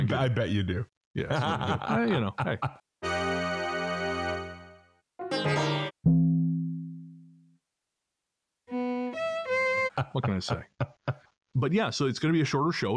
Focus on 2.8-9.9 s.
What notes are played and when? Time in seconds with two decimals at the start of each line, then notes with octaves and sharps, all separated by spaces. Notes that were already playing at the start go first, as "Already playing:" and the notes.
3.02 F2 G4 D#5 F#6 C#7
5.19 F4 F#4
5.31 D#3 G#3 C4
5.44 F1 D3 F3 G#3 G#4 D#5
5.56 A2 G3 A#3 D#4 E4 A#4
6.06 E3 C4
8.70 B3
9.17 E5
9.49 C5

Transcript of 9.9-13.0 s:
what can I say? But yeah, so it's going to be a shorter show.